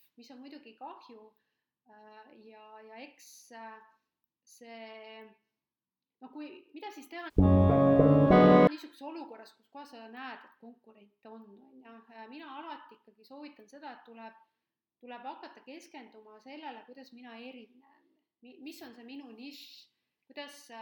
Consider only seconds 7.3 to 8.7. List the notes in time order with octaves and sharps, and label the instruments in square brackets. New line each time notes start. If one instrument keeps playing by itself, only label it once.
[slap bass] F#2 [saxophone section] A2 G#3 C#4
[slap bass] C#3
D3
[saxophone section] D3 F3 G#3 B3 D4 [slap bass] F#3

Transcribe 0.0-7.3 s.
mis on muidugi kahju Äh, ja, ja eks äh, see noh, kui, mida siis teha